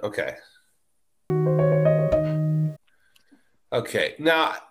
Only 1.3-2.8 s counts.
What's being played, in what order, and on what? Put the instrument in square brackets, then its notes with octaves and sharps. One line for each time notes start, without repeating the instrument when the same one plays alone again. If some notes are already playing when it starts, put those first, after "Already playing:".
Already playing: [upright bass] D#3 [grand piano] F#4
[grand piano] C5
C#5
C#5
D#5
C#5
[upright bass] D#3 [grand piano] D#5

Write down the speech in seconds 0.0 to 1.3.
Okay.